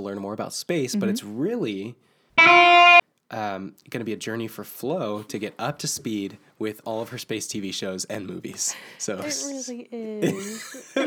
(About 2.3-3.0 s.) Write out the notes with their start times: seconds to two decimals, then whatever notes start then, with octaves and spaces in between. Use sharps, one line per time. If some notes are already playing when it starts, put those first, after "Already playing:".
2.38 E4
2.47 F4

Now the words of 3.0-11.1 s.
um, going to be a journey for Flo to get up to speed with all of her space TV shows and movies. So It really is.